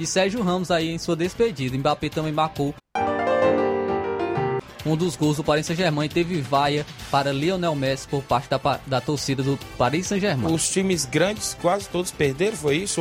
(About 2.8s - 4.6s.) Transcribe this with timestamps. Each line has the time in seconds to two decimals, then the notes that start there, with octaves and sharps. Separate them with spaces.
2.95 G2 G3 A#3 G5
3.07 D5
3.19 F5
3.27 C5
3.30 D5
3.42 G2 D3 G3 A#3 C5
3.58 G4
3.88 G2 D3 G3 G4
4.04 A#4
4.19 F4
4.35 C3 A#3 G4